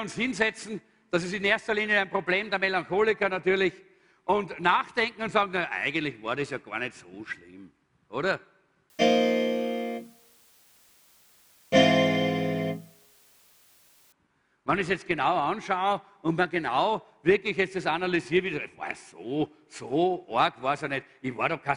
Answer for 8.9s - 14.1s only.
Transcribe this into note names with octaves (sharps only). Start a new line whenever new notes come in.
F3 A#3 D#4
G#2 E3 G#3 C4 F4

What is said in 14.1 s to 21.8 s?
Wenn ich es jetzt genau anschaue und man genau wirklich jetzt das analysiert, wie das war so, so arg war es ja nicht. Ich war doch kein